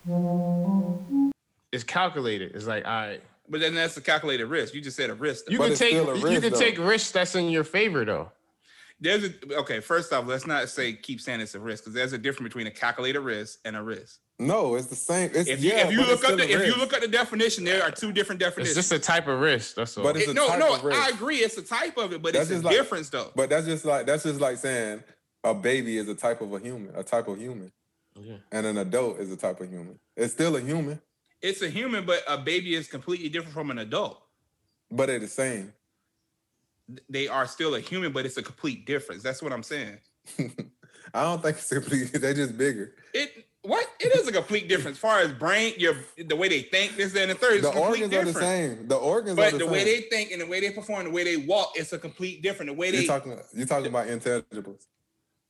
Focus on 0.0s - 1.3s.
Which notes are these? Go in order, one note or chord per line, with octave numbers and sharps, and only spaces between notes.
F3
F3
F3
G3
F3
C#4